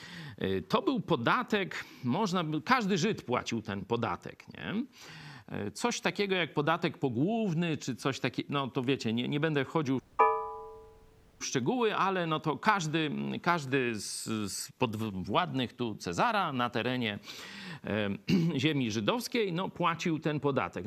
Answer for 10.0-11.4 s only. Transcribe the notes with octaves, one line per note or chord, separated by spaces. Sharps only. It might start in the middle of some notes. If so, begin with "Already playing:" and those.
A4 D#5 G#5 B5 D6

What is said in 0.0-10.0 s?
E, to był podatek, można by, każdy Żyd płacił ten podatek, nie? Coś takiego jak podatek pogłówny, czy coś takiego, no to wiecie, nie, nie będę wchodził